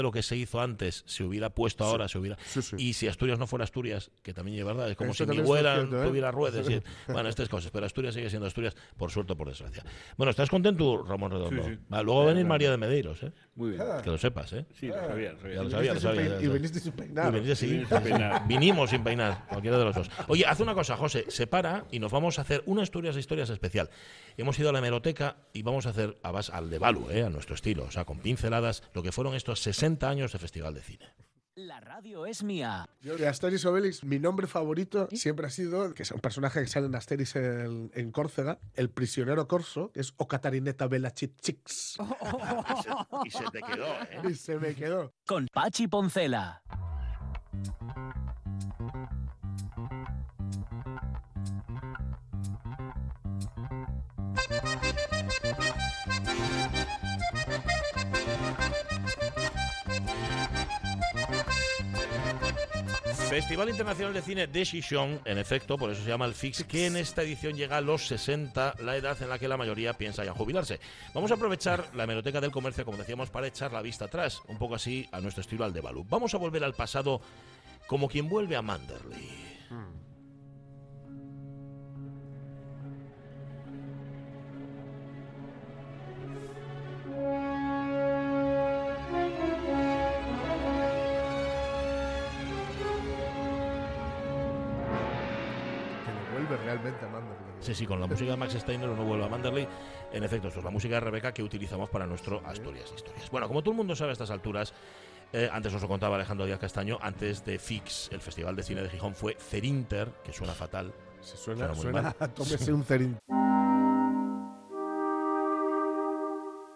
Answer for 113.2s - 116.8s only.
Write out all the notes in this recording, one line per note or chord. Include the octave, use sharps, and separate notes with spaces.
G2 G#3 C4 A#5
D#4 G4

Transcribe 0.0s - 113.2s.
lo que se hizo antes se hubiera puesto ahora se hubiera Sí, sí. y si Asturias no fuera Asturias que también es verdad es como Eso si mi cierto, ¿eh? tuviera ruedas y- bueno estas cosas pero Asturias sigue siendo Asturias por suerte o por desgracia bueno ¿estás contento Ramón Redondo? Sí, sí. Va, luego va a venir María de Medeiros ¿eh? Muy bien. que lo sepas ¿eh? Sí, lo sabía, lo sabía. Ya lo sabía, lo sabía, Y viniste peinar. Y sin peinar. Vinimos sin peinar, cualquiera de los dos. Oye, haz una cosa, José, se para y nos vamos a hacer una Asturias de historias especial. Hemos ido a la hemeroteca y vamos a hacer a bas- al de Balu, eh, a nuestro estilo, o sea, con pinceladas, lo que fueron estos 60 años de Festival de Cine. La radio es mía. Yo de Asterix Obelix, mi nombre favorito siempre ha sido, que es un personaje que sale en Asterix en, en Córcega, el prisionero corso, que es O Catarineta Bella Chix. Y se te quedó, ¿eh? Y se me quedó. Con Pachi Poncela. Thank you. Festival Internacional de Cine de Xixón, en efecto, por eso se llama el FIX, que en esta edición llega a los 60, la edad en la que la mayoría piensa ya jubilarse. Vamos a aprovechar la hemeroteca del comercio, como decíamos, para echar la vista atrás, un poco así a nuestro estilo al de Balú. Vamos a volver al pasado como quien vuelve a Manderley. Que vuelve a Manderley. Sí, sí, con la música de Max Steiner o no vuelva a Manderley. En efecto, esto es la música de Rebeca que utilizamos para nuestro Asturias Historias. Bueno, como todo el mundo sabe a estas alturas, eh, antes os lo contaba Alejandro Díaz Castaño, antes de FIX, el Festival de Cine de Gijón fue Cerinter, que suena fatal. Se suena, Suena a tómese un cerinter.